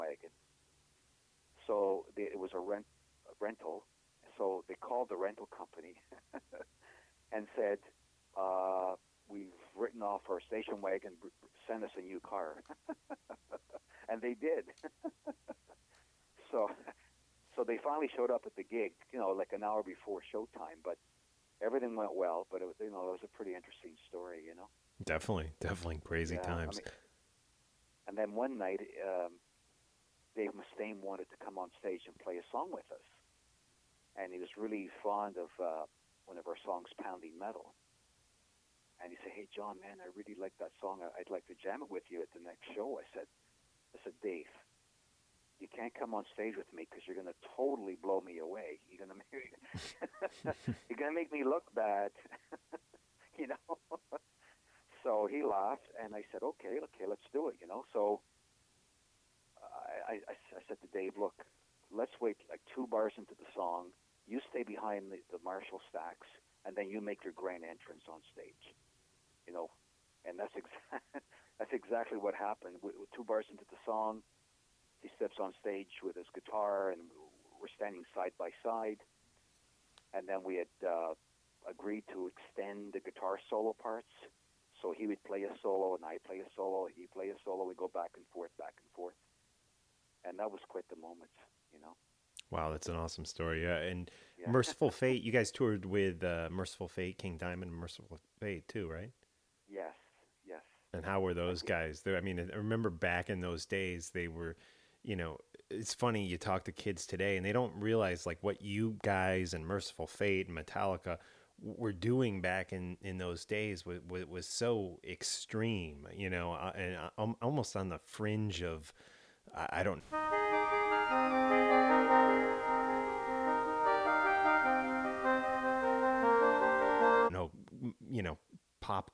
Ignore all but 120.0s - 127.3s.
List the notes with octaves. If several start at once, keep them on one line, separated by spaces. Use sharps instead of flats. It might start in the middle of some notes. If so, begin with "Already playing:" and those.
D#4 D#5
G#4 D#5
D#4 D6
G#4 D6
D#4 F6
C4 D#6
C4 D6
G#4 D#5
C4 D5
D#4 A#4
C4 A#4
G#4
D#4
C4
G#4
G4
C4
D#4
D#4
G4 D5
D#4 F5
G4 G5
D#4 F5
C4 G5
C4 F5
G4 D#5
C4 C5
C4 D#5
C4 C5
C4 A#4
C4 C5
A#3 A#4
D4 C5
G4 C5
D4 A#4
A#3 C5